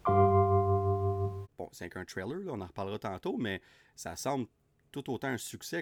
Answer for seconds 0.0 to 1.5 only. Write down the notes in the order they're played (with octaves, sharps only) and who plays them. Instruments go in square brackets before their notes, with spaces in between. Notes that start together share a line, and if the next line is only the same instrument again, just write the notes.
[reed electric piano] G2 G4 F5 C6 D6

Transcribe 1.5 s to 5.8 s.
Bon, c'est qu'un trailer, là, on en reparlera tantôt, mais ça semble tout autant un succès.